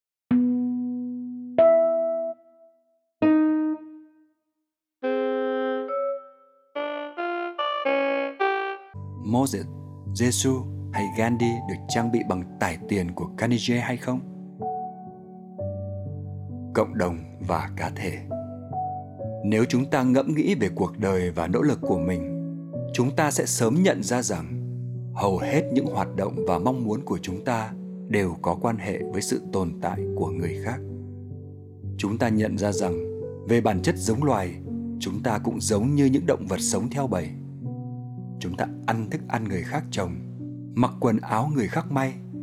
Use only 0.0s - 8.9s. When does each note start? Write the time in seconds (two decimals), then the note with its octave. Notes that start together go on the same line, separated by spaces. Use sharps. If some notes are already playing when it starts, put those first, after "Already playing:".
0.31 B3
1.59 E5
3.22 D#4
5.03 C4 G#4
5.88 C#5 E6
6.76 D4
7.18 F4
7.59 D5
7.85 C#4
8.40 G4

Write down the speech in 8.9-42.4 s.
Moses, Jesus hay Gandhi được trang bị bằng tải tiền của Carnegie hay không? Cộng đồng và cá thể. Nếu chúng ta ngẫm nghĩ về cuộc đời và nỗ lực của mình, chúng ta sẽ sớm nhận ra rằng hầu hết những hoạt động và mong muốn của chúng ta đều có quan hệ với sự tồn tại của người khác. Chúng ta nhận ra rằng, về bản chất giống loài, chúng ta cũng giống như những động vật sống theo bầy. Chúng ta ăn thức ăn người khác trồng, mặc quần áo người khác may,